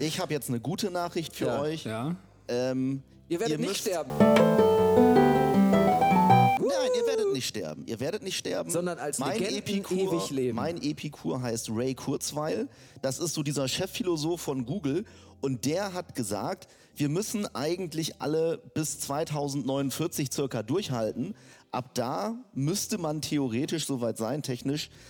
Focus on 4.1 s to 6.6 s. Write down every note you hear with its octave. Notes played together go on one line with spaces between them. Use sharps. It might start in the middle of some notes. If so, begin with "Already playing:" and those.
Already playing: D2
A3 D5
E3 C5
F#2 A4
F#2
B3
D2 G4
C4
G3
E2 E5
E2 F#5
G5
F#3 A5
B2 G5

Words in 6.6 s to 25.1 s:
Nein, ihr werdet nicht sterben. Ihr werdet nicht sterben. Sondern als mein Legenden Epikur, ewig leben. Mein Epikur heißt Ray Kurzweil. Das ist so dieser Chefphilosoph von Google. Und der hat gesagt, wir müssen eigentlich alle bis 2049 circa durchhalten. Ab da müsste man theoretisch soweit sein, technisch,